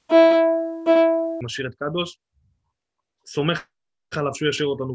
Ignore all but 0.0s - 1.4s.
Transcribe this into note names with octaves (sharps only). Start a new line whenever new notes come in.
E4
E4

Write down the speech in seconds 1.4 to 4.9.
משאיר את קדוש, סומך עליו שהוא ישאיר אותנו